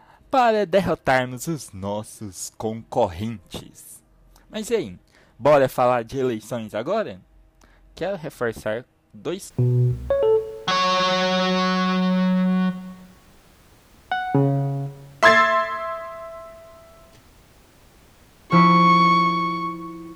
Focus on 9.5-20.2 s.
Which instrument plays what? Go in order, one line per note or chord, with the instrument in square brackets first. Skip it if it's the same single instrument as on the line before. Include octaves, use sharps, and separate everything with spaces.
[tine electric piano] B2
C2
C#5
A4
[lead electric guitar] F#3 C#5
[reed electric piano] F#5
C#3
[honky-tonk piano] E5 C6 E6 G#6 A6 C7
[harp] F3 E4 B6 [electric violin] C#6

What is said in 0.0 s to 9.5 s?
para derrotarmos os nossos concorrentes. Mas e aí, bora falar de eleições agora? Quero reforçar dois